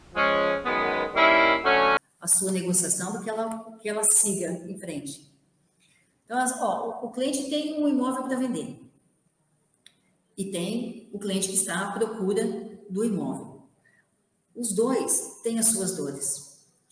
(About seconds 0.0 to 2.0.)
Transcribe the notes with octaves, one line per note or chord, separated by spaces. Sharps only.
F3 G#3 C#4
F#2 D#3 G#3 B3
D#3 G3 A#3 C#4 E4
D3 F#3 A3 C#4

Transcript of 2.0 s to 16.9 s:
a sua negociação do que ela que ela siga em frente. Então, ó, o cliente tem um imóvel para vender e tem o cliente que está à procura do imóvel. Os dois têm as suas dores.